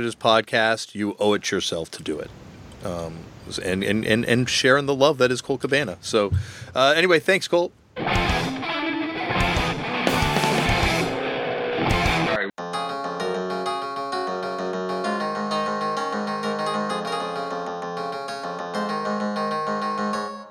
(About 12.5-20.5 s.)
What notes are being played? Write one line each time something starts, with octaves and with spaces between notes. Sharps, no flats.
F2
C#3 G#4
C#3
F2
F#2 A#4
F#2
C#3
C#3 G#4
C#3
C#3
C#3 F#4
F#2
C#3
F#2
F#2
C#3
G#2 F4
D#3
G#2
D#3 D#4
G#2
D#3
D#3 C#4
G#2
D#3
G#2 A#4
D#3
G#4
G#2
F2 G#4
C#3 A#4
G#4
F2
C#3
F2
F2
F2
C#3
C#3
C#3 C#5
F2
F2
G#2 C5
D#3
G#2
G#2
D#3
D#3
G#2
D#3
G#2
G#2 C#5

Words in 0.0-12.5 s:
his podcast, you owe it yourself to do it. Um, and, and, and, and sharing the love that is Colt Cabana. So uh, anyway, thanks, Colt. All right,